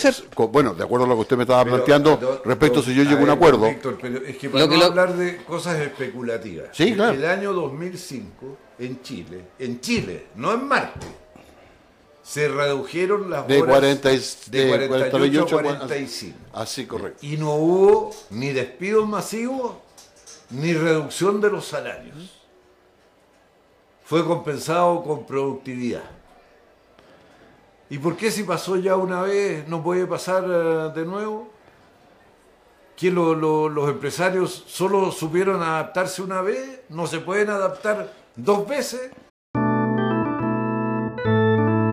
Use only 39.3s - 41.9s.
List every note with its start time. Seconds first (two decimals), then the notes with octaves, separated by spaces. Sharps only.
39.55 B2 A3 D4
39.98 G4
40.11 E4
40.25 D4
40.39 B2 A3 E4
41.18 B4
41.25 A2 A3 A4
41.58 D4
41.67 E4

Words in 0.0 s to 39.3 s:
ser. Bueno, de acuerdo a lo que usted me estaba Pero, planteando do- respecto do- si yo llego a un acuerdo. Víctor, pero es que para Lo que no lo- hablar de cosas especulativas. Sí, claro. El año 2005, en Chile, en Chile, no en Marte, se redujeron las De horas 40 y- de de 48 a 48 45. Así, correcto. Y no hubo ni despidos masivos ni reducción de los salarios. Fue compensado con productividad. ¿Y por qué si pasó ya una vez no puede pasar eh, de nuevo? ¿Que lo- lo- los empresarios solo supieron adaptarse una vez? ¿No se pueden adaptar dos veces?